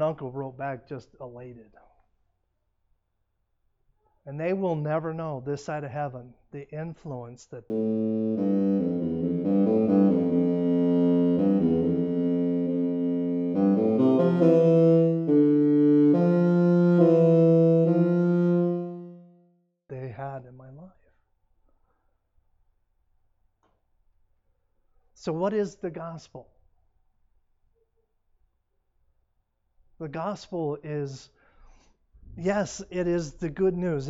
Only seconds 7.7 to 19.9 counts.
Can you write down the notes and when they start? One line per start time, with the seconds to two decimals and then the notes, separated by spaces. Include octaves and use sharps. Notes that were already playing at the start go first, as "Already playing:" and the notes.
Already playing: A2
8.37 G2
8.79 F2
9.01 E2
9.22 F2
9.44 G2
9.66 A2
9.87 G2
10.09 F2
10.31 F2
11.38 G2
11.60 E2
11.82 F2
12.68 F2
13.54 G2
13.76 A2
13.98 C3
14.19 F3
14.41 E3
15.27 D3
16.13 F3
17.00 E3
17.86 F3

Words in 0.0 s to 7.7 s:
uncle wrote back just elated, and they will never know this side of heaven the influence that